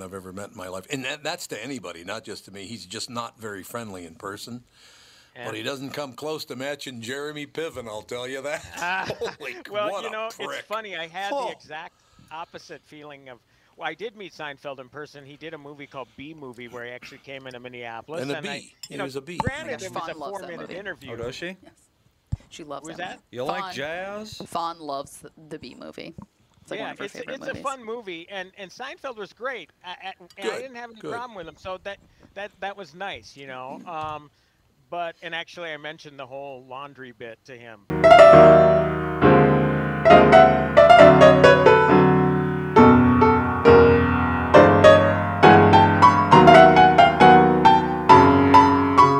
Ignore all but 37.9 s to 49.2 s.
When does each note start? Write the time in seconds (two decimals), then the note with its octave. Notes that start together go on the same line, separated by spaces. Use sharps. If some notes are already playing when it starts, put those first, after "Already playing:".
Already playing: D#2 D#3 F#3 A#3
38.04 E5
38.11 F5
38.19 D5 E5
38.33 D#2 D#3 F#3 A#3 D#4
39.21 D#2 D3 F3 G#3 C4
40.05 E5
40.10 D#2 D3 F3 G#3 C4 D#5 F5
40.32 E5 F#5
40.77 D5 E5
40.90 F5
40.99 F2 D3 F#3 D5 E5
41.21 C#5 D#5
41.44 B4 C#5
41.66 A4 B4
41.88 F2 D3 F#3
42.76 F#1 E2 B2 A4
43.21 A4
43.65 F#1 E2 B2 A#4
44.54 G1 G2 E3 G#3 C5 D5
44.84 C#5 D#5
45.43 G1 G2 E3 G#3 F#5 G#5
45.73 G5 A5
46.02 B5 C#6
46.31 D#2 D#3 F#3 B3 A#5 C6
46.47 F5
46.54 E5 F#5
46.76 F#5 G#5
46.98 F5 G5
47.20 D#2 D#3 F#3 B3 F#5 G#5
47.65 G5 A5
48.09 G#1 F#2 C#3 A5 B5
48.54 A5 B5
48.98 C#3 B5 C#6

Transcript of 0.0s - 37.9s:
I've ever met in my life, and that, that's to anybody, not just to me. He's just not very friendly in person. But he doesn't come close to matching Jeremy Piven, I'll tell you that. Holy, well, what you a know, prick. it's funny. I had Oh. the exact opposite feeling of. Well, I did meet Seinfeld in person. He did a movie called Bee Movie where he actually came into Minneapolis. And a I, B. you He know, was a B. Granted, Yeah, it was a Fawn loves that four-minute movie. interview. Oh, does she? Yes. She loves Was him. that? You like jazz? Fawn loves the, the Bee movie. It's like yeah, one of her it's, favorite it's movies. a fun movie, and, and Seinfeld was great, I, I, and I didn't have any good. problem with him. So that that that was nice, you know. Um, but and actually, I mentioned the whole laundry bit to him